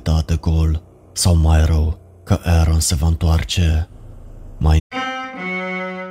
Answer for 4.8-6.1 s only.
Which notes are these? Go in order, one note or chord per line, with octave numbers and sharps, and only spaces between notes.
C4
F#3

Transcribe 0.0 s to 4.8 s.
da de gol, sau mai rău, că Aaron se va întoarce. Mai